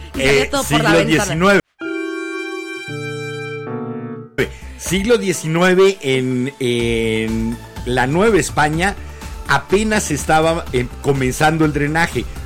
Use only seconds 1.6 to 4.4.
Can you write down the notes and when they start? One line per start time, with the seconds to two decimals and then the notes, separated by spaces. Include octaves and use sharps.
1.81 E4 F#4 G4 G5 F6
2.88 A#2 D3 D4 A4
3.67 B2 A#3